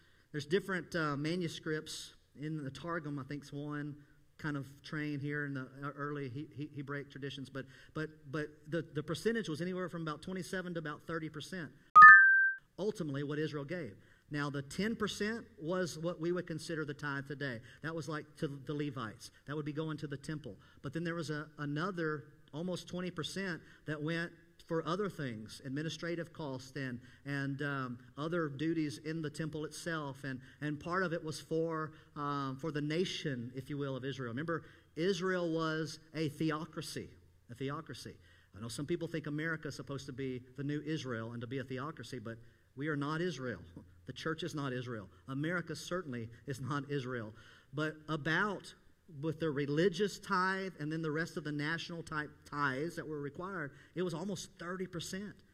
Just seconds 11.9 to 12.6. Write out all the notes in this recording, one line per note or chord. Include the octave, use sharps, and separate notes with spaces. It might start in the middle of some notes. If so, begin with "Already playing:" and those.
D#6
A6
G6